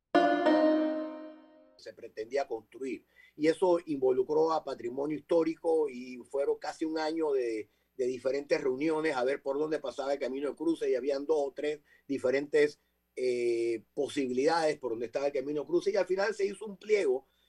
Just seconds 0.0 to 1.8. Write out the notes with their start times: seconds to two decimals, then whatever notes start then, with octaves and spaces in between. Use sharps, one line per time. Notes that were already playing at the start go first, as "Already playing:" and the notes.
0.15 D4 F4
0.46 C4 D#4